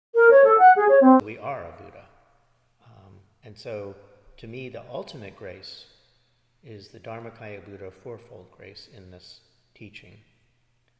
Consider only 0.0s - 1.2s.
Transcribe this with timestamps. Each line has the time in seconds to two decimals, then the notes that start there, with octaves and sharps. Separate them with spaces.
0.15 A#4
0.31 C#5
0.44 A4
0.58 F#5
0.76 G#4
0.89 C#5
1.01 C4